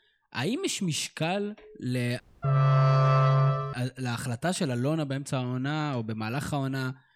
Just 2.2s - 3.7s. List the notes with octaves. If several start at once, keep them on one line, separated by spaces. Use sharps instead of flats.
C#3 C5 D5 E5